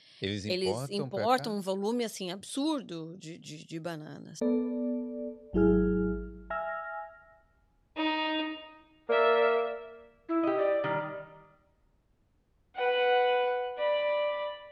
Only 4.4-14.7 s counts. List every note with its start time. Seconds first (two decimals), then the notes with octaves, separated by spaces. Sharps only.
4.41 B3 A4 D5
5.53 G#1 F#3 E4 G#4 F6
6.50 E5 G#5 E6 F6 A#6
7.97 D#4
9.09 A#3 A#4 D5 E5
10.29 E4
10.43 G4 D#5
10.58 D5
10.84 D#3 G3
12.75 B4 F#5
13.77 D5 B5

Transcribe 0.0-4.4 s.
Eles importam, eles importam um volume assim absurdo de, de, de, bananas.